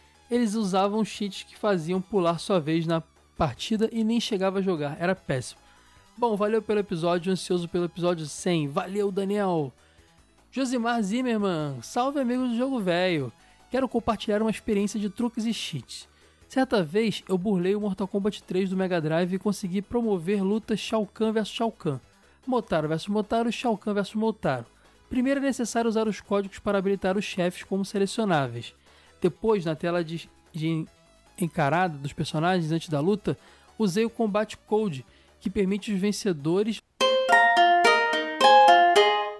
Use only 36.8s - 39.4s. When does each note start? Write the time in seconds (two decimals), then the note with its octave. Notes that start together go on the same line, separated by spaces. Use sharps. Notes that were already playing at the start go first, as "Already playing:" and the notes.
37.01 C5
37.29 F5 A#5
37.57 F4
37.84 A#4 D#5
38.13 D#4
38.41 C5 G#5
38.68 F4
38.96 G#4 D#5 C6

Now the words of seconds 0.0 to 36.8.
eles usavam cheats que faziam pular sua vez na partida e nem chegava a jogar, era péssimo. Bom, valeu pelo episódio, ansioso pelo episódio 100. Valeu, Daniel! Josimar Zimmerman, salve amigos do Jogo Velho. Quero compartilhar uma experiência de truques e cheats. Certa vez eu burlei o Mortal Kombat 3 do Mega Drive e consegui promover lutas Shao Kahn vs Shao Kahn, Motaro vs Motaro e Shao Kahn vs Motaro. Primeiro é necessário usar os códigos para habilitar os chefes como selecionáveis. Depois, na tela de, de encarada dos personagens antes da luta, usei o Combat Code, que permite os vencedores